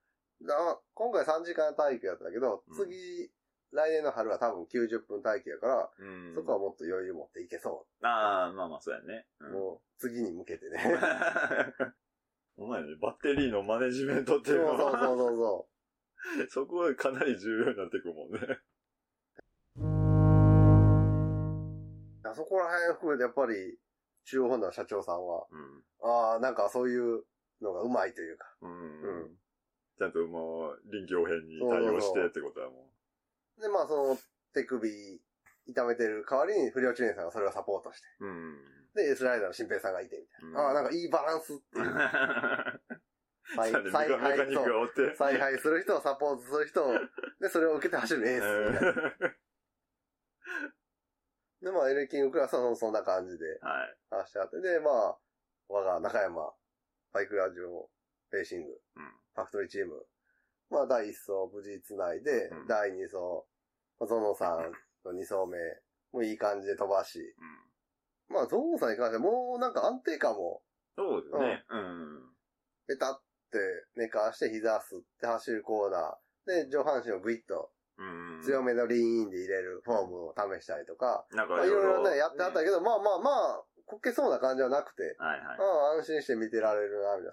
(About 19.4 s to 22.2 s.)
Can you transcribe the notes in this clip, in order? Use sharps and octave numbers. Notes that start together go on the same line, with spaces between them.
G#1 D#3